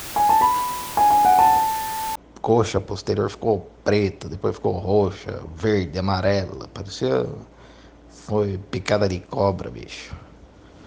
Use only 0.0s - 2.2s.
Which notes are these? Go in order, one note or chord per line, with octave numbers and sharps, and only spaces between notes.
G#5
A5
B5
G#5
G#5
F#5
A5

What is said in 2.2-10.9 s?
coxa posterior ficou preta, depois ficou roxa, verde, amarela, parecia foi picada de cobra, bicho.